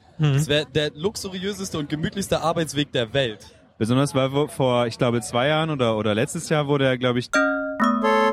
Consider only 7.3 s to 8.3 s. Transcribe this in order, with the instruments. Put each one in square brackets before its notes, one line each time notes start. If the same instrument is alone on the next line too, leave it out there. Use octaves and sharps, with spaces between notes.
[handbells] C#4 D#5 F6
A3 B3 D#6
[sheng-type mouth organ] A4 C#5 C6